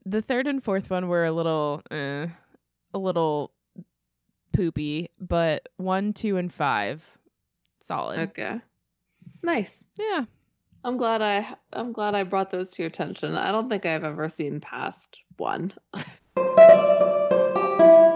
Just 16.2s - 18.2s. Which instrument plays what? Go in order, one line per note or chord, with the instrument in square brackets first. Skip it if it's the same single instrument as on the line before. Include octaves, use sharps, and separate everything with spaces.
[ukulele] C5
E5
D5
D5
C5
G4
E4